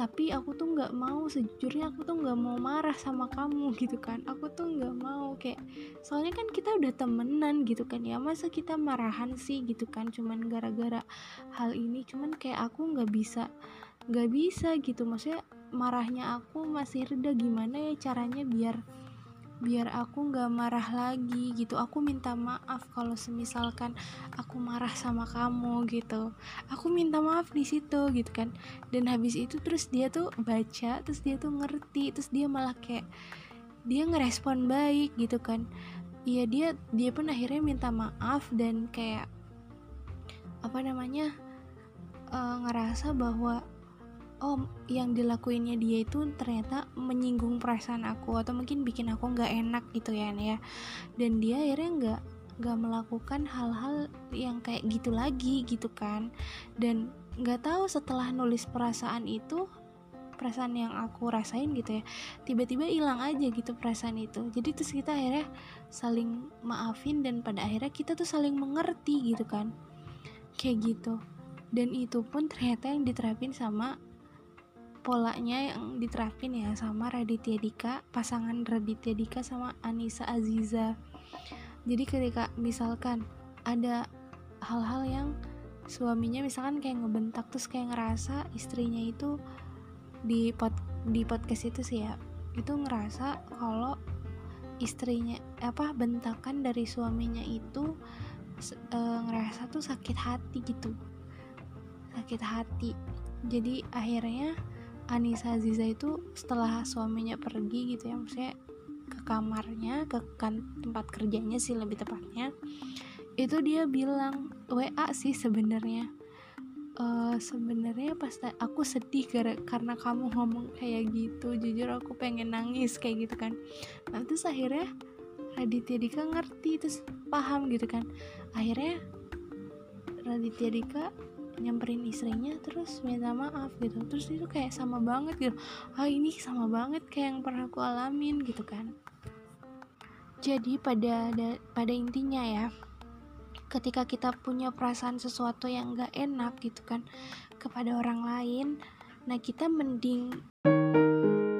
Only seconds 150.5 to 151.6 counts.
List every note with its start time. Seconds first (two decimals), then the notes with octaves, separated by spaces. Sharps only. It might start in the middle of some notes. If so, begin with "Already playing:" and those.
150.65 D#3 C#5
150.94 D#4 A#4
151.23 G#3